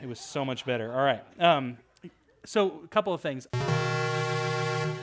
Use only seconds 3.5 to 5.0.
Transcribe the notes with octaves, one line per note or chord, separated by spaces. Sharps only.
B2
C#3
B2 D#3